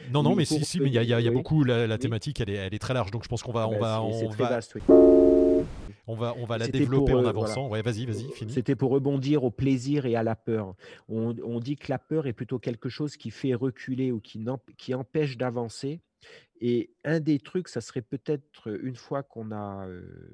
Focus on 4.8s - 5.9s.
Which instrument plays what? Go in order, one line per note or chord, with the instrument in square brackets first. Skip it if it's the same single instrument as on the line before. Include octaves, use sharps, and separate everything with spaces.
[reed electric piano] C#4 F4 F#4 A4 D#5